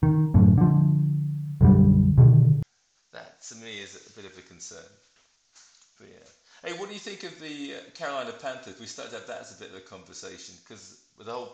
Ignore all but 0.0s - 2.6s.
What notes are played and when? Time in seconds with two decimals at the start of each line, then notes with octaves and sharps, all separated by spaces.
0.03 D#3
0.34 F#2 A2 D3
0.58 D3 F3
1.61 B1 F#2 D3 G3
2.18 B2 D3 D#3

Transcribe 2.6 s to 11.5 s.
That to me is a bit of a concern. But yeah. Hey, what do you think of the uh, Carolina Panthers? We started to have that as a bit of a conversation because with the whole